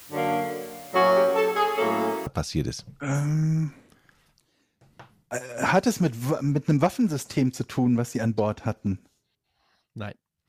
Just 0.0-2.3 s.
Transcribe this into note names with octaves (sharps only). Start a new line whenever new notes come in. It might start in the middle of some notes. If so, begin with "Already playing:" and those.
F#2 D3 F#3 A#3
A2 F#3 A#3 C#4 F#4
G4
A4
G#4
A2 F#3 A#3 C#4 A4